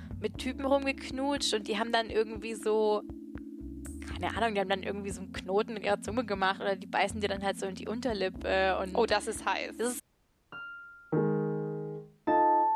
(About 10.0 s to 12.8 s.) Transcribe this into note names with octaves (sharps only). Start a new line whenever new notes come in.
F6
D#3 G#3
D#4 F4 A4 A5